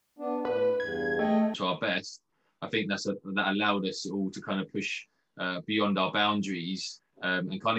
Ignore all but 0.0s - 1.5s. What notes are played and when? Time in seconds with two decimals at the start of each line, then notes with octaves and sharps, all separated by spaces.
0.19 B3 D4
0.45 A2 B4
0.80 E2 G2 G#6
1.19 A3 D#5 G5